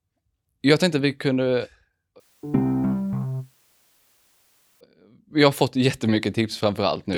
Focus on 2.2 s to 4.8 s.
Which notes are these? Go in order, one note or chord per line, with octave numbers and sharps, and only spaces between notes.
D3
C2 C3 C4
G3
C3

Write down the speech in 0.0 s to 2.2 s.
Jag tänkte vi kunde